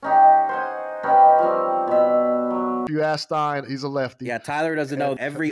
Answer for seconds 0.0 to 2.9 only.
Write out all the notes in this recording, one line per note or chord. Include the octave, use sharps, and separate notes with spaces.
C#4 D#4 G4
C5 F#5 G#5
C#4 D#4 G4 B4
F3 G3 C4
B2 E5
F#3